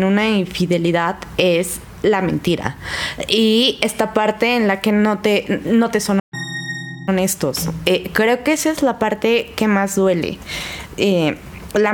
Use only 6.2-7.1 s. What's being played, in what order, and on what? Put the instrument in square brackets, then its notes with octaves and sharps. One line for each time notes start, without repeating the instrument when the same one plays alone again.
[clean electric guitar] C3 E3 F3 [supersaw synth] A#6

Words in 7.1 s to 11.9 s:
honestos Eh, creo que esa es la parte que más duele Eh, la